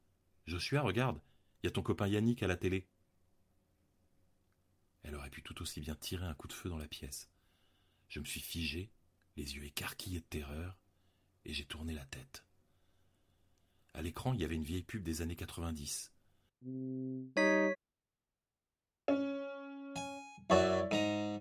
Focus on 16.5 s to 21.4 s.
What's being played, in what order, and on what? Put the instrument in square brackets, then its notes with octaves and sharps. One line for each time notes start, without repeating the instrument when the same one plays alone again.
[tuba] C3
[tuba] G3 [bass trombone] D#4 [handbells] C#5 B6
[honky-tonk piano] C#4
[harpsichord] G#5
[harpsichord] F#2 F#4 [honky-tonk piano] E4 C#5 D5
[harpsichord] G#2 A#5 [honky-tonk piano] D#7